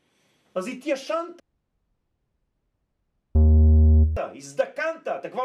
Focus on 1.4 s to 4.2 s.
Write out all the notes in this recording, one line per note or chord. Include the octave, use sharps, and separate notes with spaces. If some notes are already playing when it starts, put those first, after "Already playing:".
D#2